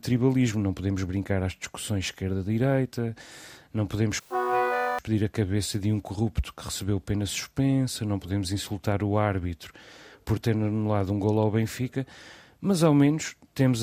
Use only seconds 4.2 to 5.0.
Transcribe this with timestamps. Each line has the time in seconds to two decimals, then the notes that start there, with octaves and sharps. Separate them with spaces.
4.32 B3 F#4
4.52 B4
4.71 D5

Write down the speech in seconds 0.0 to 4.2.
tribalismo. Não podemos brincar às discussões esquerda-direita, não podemos